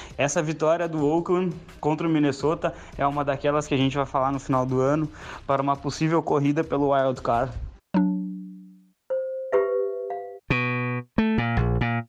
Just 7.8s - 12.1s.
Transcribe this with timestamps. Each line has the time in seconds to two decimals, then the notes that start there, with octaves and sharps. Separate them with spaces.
7.94 F#3 D4
9.10 C5
9.52 G4 B4 E5
10.10 F5
10.50 B2
11.18 A3
11.38 A#2
11.57 A#1
11.81 A#2